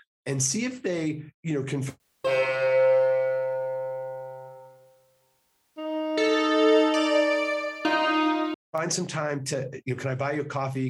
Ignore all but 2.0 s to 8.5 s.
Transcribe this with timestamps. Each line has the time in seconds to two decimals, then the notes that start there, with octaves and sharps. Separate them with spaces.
2.24 C3 C5
5.78 D#4
6.17 A4
6.94 D5
7.85 D#4 F4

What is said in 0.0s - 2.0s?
and see if they, you know, can